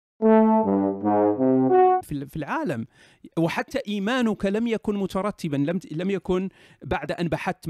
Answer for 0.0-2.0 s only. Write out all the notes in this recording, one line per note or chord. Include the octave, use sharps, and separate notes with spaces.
A3
G2
G#2
C3
F#4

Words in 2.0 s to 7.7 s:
في العالم. وحتى إيمانك لم يكن مترتبا لم لم يكن بعد أن بحثت